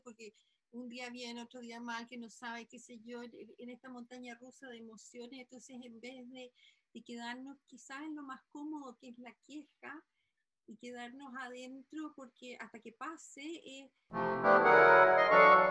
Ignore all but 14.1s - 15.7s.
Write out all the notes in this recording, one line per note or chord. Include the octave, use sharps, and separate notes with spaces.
C3 E3 F3 A3
F3 A3 B3 D4 E4 G4
D3 F#3 E4 G#4 A#4 F#5
D#5 C6
E3 F#3 D4 A4 F5 C#6